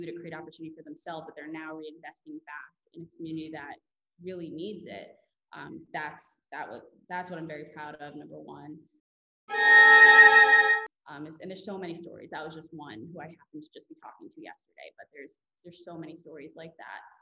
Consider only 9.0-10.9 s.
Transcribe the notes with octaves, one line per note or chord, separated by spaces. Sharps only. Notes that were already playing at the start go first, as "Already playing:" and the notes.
A4 G#5 A#6